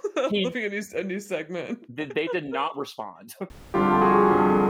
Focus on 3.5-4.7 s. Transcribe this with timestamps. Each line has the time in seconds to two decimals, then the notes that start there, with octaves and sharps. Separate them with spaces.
3.74 F2 D3 G3 F4 G4
4.02 F#4 G#4
4.30 F2 D3 G3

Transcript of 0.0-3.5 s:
He- Looking at a new, a new segment. th- they did not respond.